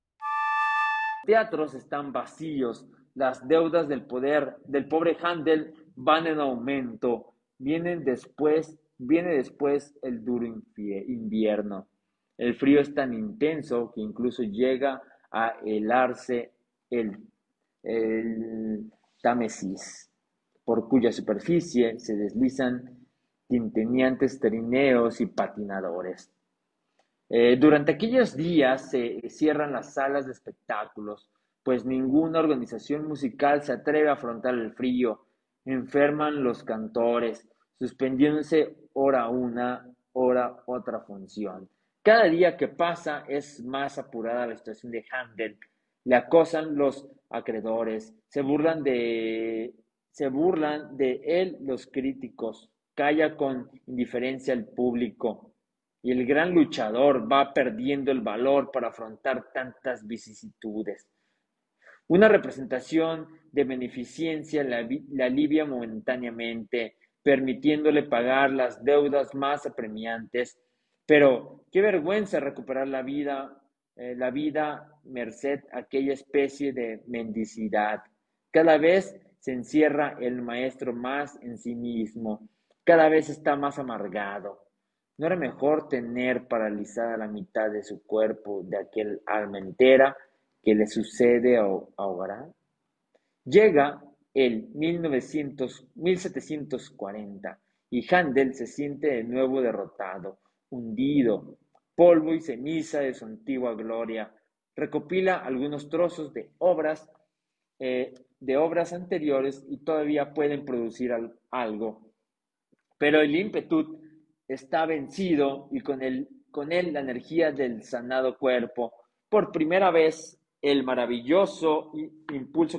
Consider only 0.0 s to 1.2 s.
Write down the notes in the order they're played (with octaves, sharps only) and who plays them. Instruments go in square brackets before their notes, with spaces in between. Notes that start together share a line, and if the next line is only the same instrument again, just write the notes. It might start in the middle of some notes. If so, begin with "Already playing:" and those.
[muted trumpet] A5 [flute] D6